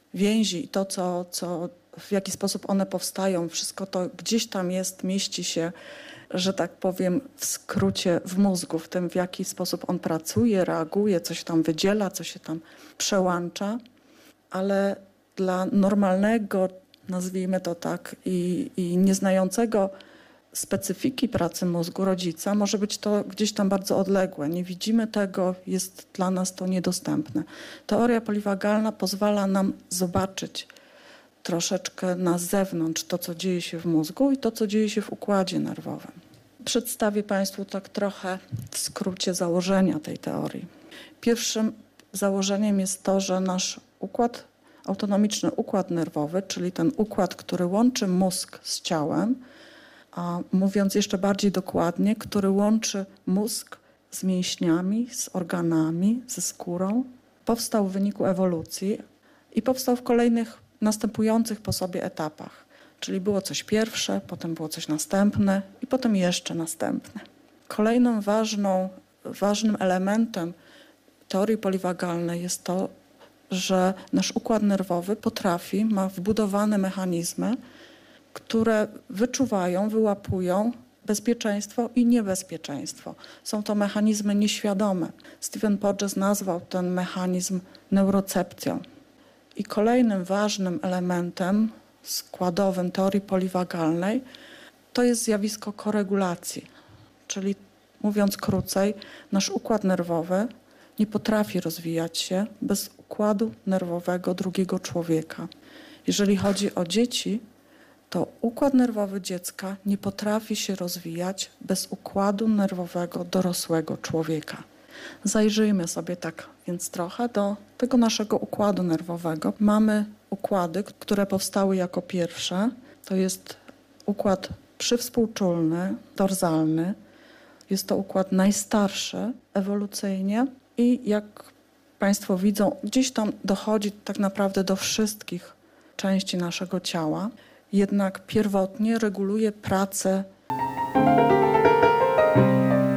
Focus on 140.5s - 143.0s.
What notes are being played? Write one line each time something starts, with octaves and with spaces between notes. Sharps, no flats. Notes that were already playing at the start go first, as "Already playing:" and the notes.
Already playing: C3 A5
A#5
A#5
D3 A3 C4 G5
F5
A#4
G4
A4
A4
A#4
A#4
C5
D#5
C3 G3 C4
D5